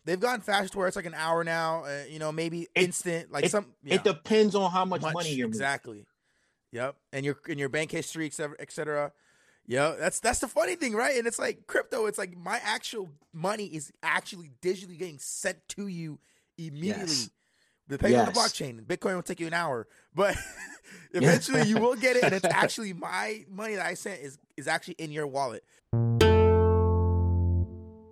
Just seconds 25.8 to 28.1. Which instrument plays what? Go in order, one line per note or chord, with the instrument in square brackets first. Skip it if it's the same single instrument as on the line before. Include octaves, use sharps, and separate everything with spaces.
[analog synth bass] A#2
[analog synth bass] F2 [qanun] A3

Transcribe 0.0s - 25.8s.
They've gotten faster to where it's like an hour now. Uh, you know, maybe instant. Like it- some. Yeah, It depends on how much, much, money you're moving. exactly. Yep, and your in your bank history, et cetera, et cetera. Yeah, that's that's the funny thing, right? And it's like crypto. It's like my actual money is actually digitally getting sent to you immediately. Yes. Depending on the blockchain, Bitcoin will take you an hour, but eventually you will get it, and it's actually my money that I sent is is actually in your wallet.